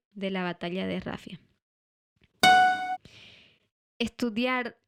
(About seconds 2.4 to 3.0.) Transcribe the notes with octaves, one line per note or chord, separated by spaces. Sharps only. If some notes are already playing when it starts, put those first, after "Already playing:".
F#5